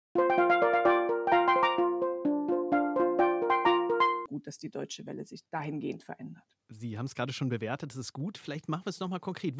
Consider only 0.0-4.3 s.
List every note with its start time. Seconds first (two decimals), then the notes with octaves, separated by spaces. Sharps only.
0.15 F4 C5
0.30 G5
0.38 F4 F5
0.50 F5
0.62 A#4 D5
0.73 F5
0.85 F4 D5 G5
1.09 A#4
1.27 G5
1.32 F4 F5 A#5
1.48 G5 C6
1.56 C5
1.63 A#5 D6
1.78 F4
2.02 C5
2.25 D4
2.49 F4 C5
2.72 D4 F5
2.96 F4 C5
3.19 F4 D5 G5
3.42 A#4
3.50 G5 C6
3.65 F4 A#5 D6
3.90 A#4
4.00 C6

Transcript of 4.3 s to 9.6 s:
gut, dass die Deutsche Welle sich dahingehend verändert. Sie haben es gerade schon bewertet, das ist gut. Vielleicht machen wir es nochmal konkret.